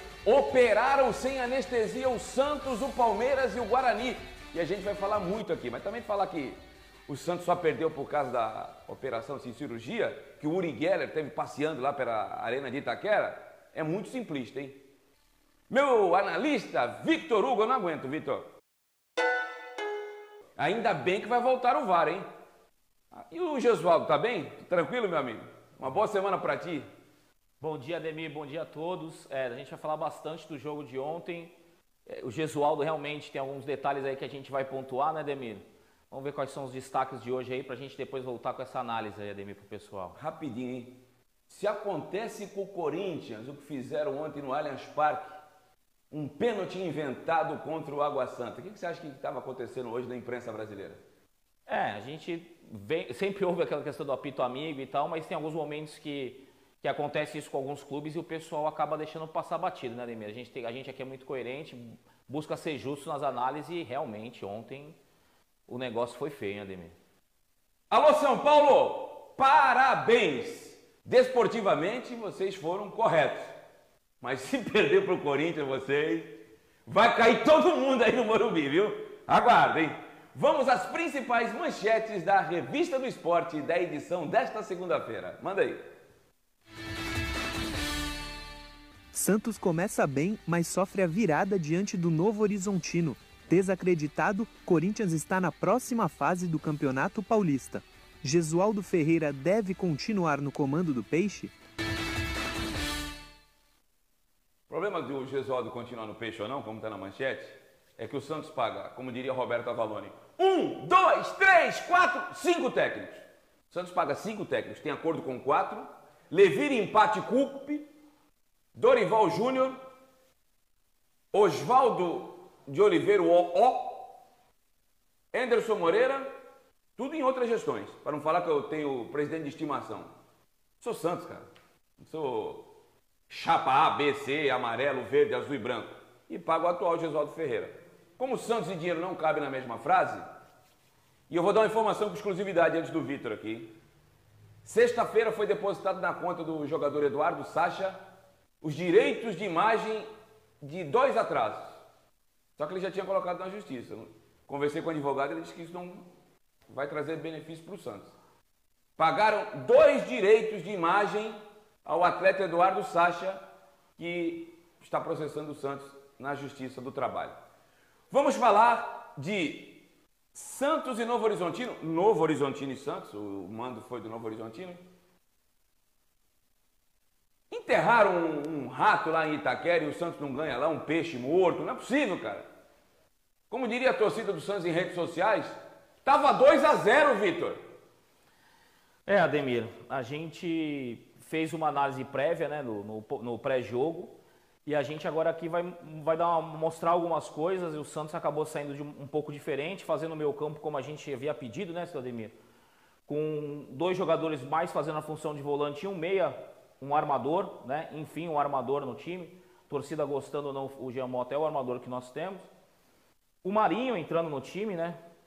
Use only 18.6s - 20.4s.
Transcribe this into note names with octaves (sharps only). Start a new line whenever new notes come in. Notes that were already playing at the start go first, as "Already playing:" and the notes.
B4 E5 F#5 A5
G#4